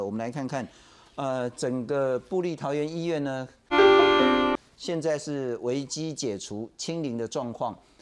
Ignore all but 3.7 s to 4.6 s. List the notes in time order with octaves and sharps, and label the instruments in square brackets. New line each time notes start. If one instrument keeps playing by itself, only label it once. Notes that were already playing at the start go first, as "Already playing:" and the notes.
Already playing: [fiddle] D4 [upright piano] F4
[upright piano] G4
F4
C4